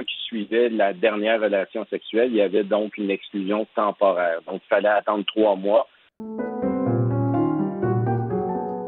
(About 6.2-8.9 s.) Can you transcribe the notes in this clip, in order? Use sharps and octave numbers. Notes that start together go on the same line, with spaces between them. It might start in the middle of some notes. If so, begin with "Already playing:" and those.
Already playing: A3
B3 B4
G3 C4 C5
A#2
C#4
D#3 F4 F5
G3
A#2 F#4 F#5
A#3 G4 G5
F#3 G#4 G#5
A5
B3 G#4 G#5